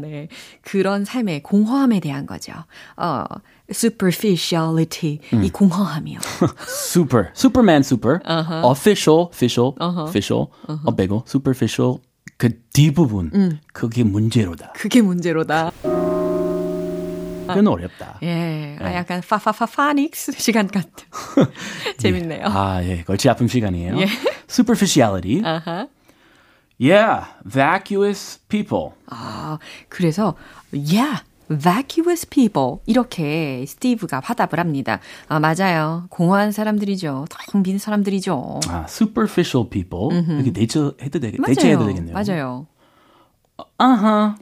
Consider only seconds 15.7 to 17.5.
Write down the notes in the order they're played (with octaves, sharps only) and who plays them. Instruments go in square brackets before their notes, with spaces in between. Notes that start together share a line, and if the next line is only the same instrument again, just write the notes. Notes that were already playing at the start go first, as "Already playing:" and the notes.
[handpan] F3 C4 D4 F4 F#4 D#5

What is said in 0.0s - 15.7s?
네. 그런 삶의 공허함에 대한 거죠. 어, superficiality, 이 공허함이요. Super. Superman super. Official, official, official. 어, 빼고 superficial. 그 뒷부분. 그게 문제로다. 그게 문제로다.